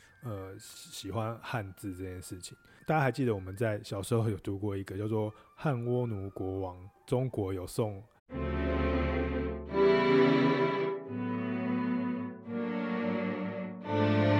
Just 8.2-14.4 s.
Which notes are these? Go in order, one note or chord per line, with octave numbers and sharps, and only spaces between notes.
D2 C#3 F3 A3 C4
C#3 E3 G3 B3 E4
A2 F#3 B3
A2 F#3 A#3 D4
G#2 F3 A3 D4